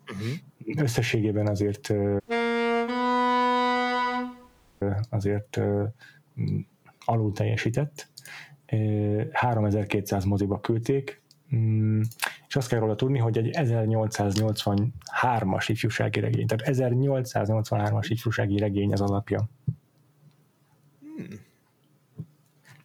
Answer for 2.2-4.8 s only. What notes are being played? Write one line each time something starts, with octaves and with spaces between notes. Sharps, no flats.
A#3
B3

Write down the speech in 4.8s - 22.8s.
azért alul teljesített. 3200 moziba küldték, Mm, és azt kell róla tudni, hogy egy 1883-as ifjúsági regény, tehát 1883-as ifjúsági regény az alapja. Hmm.